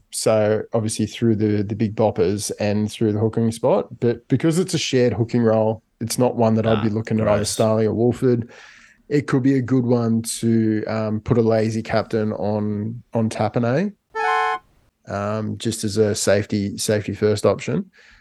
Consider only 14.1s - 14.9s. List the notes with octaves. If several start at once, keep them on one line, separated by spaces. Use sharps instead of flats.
A4 F#5 G#5 C6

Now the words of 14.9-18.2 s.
um, just as a safety safety first option.